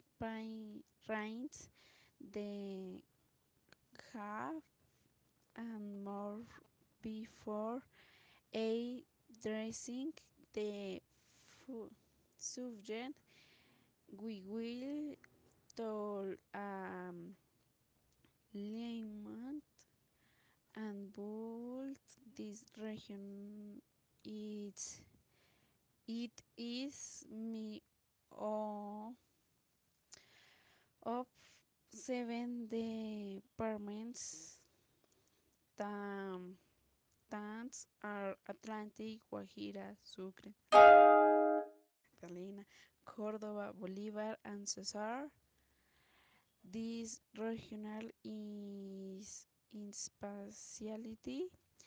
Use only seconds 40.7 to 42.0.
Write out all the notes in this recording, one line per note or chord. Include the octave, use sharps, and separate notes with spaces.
D#4 G#4 F5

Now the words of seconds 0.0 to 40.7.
parents they have and more before a dressing the subject we will tell um, lemon and build this region it it is me all of seven departments. Um, Tans are Atlantic, Guajira, Sucre,